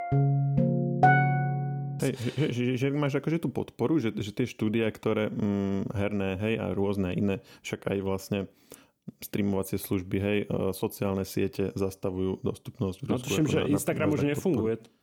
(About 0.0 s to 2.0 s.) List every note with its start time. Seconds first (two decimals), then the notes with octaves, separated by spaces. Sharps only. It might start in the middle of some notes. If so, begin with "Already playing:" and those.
Already playing: F5
0.12 C#3
0.57 F3 A#3
1.03 C#3 F#5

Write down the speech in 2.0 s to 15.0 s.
Hej, že, že, že máš akože tú podporu, že, že tie štúdia, ktoré mm, herné, hej, a rôzne iné, však aj vlastne streamovacie služby, hej, e, sociálne siete zastavujú dostupnosť. No tuším, že Instagram už nefunguje.